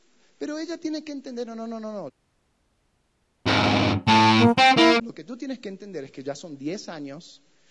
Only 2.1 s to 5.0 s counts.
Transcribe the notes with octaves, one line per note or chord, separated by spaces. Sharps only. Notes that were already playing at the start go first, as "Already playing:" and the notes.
F2 G#2
A2 A5
A#3
C4 G5
A#3 E4